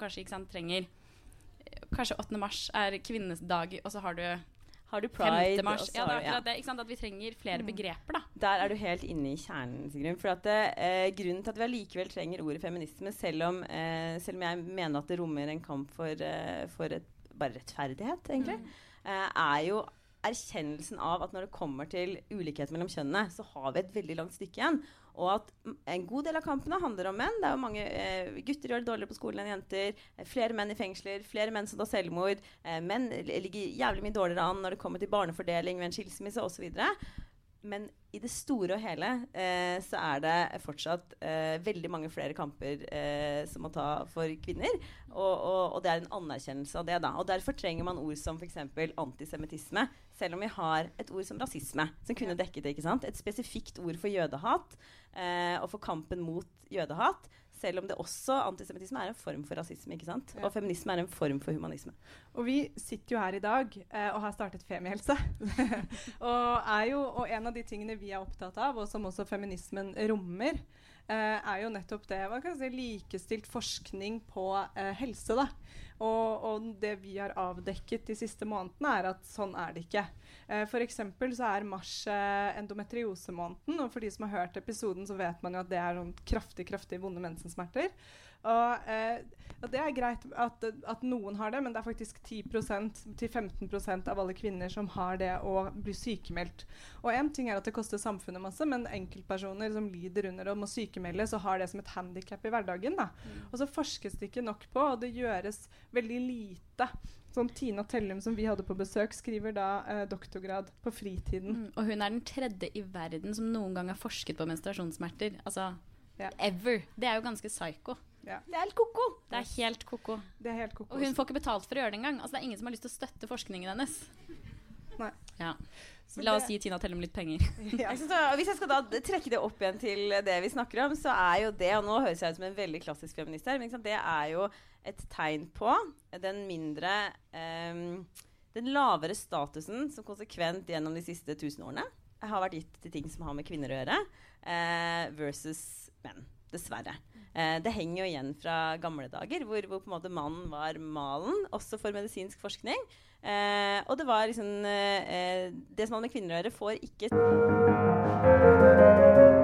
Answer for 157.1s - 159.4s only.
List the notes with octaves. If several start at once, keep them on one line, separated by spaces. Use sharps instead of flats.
G#2 A#4
G#2
G#2
G#2
F3
G#2
F2 C5
F3 A#4
G#3 C5
G#3 D#5
G#3 C#5
C3 C#5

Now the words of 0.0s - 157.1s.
kanskje sant, trenger eh, Kanskje 8. mars er kvinnedag, og så har du Har du 5. pride? mars. og Ja, det er det. Sant? At vi trenger flere begreper, da. Der er du helt inne i kjernen, Sigrun. For at eh, grunnen til at vi allikevel trenger ordet feminisme, selv om, eh, selv om jeg mener at det rommer en kamp for, eh, for et, bare rettferdighet, egentlig, eh, er jo erkjennelsen av at når det kommer til ulikhet mellom kjønnene, så har vi et veldig langt stykke igjen. Og at en god del av kampene handler om menn. Det er jo mange eh, gutter gjør det dårligere på skolen enn jenter. eh, Flere menn i fengsler, flere menn som tar selvmord. Eh, menn ligger jævlig mye dårligere an når det kommer til barnefordeling ved en skilsmisse osv. Men i det store og hele eh, så er det fortsatt eh, veldig mange flere kamper eh, som må ta for kvinner. Og, og, og det er en anerkjennelse av det. da. Og Derfor trenger man ord som f.eks. antisemittisme. Selv om vi har et ord som rasisme, som kunne dekket det. ikke sant? Et spesifikt ord for jødehat eh, og for kampen mot jødehat. Selv om det også antisemittisme er en form for rasisme. ikke sant? Ja. Og feminisme er en form for humanisme. Og vi sitter jo her i dag eh, og har startet Femihelse. og, er jo, og en av de tingene vi er opptatt av, og som også feminismen rommer, er jo nettopp det hva kan si, likestilt forskning på eh, helse. da. Og, og det vi har avdekket de siste månedene, er at sånn er det ikke. Eh, eksempel så er mars eh, endometriosemåneden, og for de som har hørt episoden, så vet man jo at det er noen kraftig, kraftig vonde mensensmerter. Og, eh, og det er greit at, at noen har det, men det er faktisk 10-15% av alle kvinner som har det og blir sykemeldt. Og én ting er at det koster samfunnet masse, men enkeltpersoner som lider under og må sykemeldes og har det som et handikap i hverdagen. Da. Og så forskes det ikke nok på, og det gjøres veldig lite. Sånn Tina Tellum, som vi hadde på besøk, skriver da eh, doktorgrad på fritiden. Mm, Og hun er den tredje i verden som noen gang har forsket på menstruasjonssmerter. Altså Ja. ever. Det er jo ganske psycho. Ja, Det er helt ko-ko! Det er helt ko-ko. er. Og hun får ikke betalt for å gjøre det engang. Altså, det er ingen som har lyst til å støtte forskningen hennes. Nei. Ja. La oss gi Tina Tellum litt penger. Ja. så, hvis jeg skal da trekke det opp igjen til det vi snakker om, så er jo det Og nå høres jeg ut som en veldig klassisk feminist her, men det er jo et tegn på den mindre um, Den lavere statusen som konsekvent gjennom de siste tusen årene har vært gitt til ting som har med kvinner å gjøre, uh, versus menn. Dessverre. Eh, det henger jo igjen fra gamle dager, hvor, hvor på en måte mannen var malen, også for medisinsk forskning. Eh, og det var liksom eh, Det som har med kvinner å gjøre, får ikke